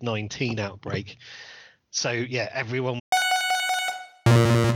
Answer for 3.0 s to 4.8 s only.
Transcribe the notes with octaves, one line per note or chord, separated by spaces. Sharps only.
F#5
A#2